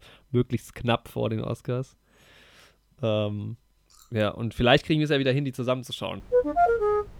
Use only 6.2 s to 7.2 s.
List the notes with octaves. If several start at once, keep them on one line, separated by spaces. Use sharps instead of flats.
B4
D4
F5
A#4
G#4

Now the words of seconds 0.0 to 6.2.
Möglichst knapp vor den Oscars. Ähm, ja, und vielleicht kriegen wir es ja wieder hin, die zusammenzuschauen.